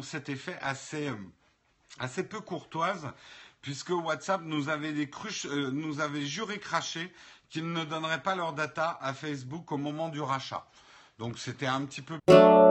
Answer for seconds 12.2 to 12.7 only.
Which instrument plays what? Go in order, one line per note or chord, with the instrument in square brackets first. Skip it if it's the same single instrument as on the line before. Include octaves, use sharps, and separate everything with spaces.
[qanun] F#3 A3 D4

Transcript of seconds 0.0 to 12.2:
c'était fait assez, assez peu courtoise, puisque WhatsApp nous avait, des euh, juré craché qu'ils ne donneraient pas leurs data à Facebook au moment du rachat. Donc c'était un petit peu